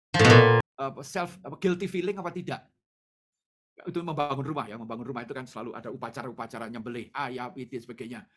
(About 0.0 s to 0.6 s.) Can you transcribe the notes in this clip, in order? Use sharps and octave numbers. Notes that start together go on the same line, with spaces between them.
F3
A2
B2
A#2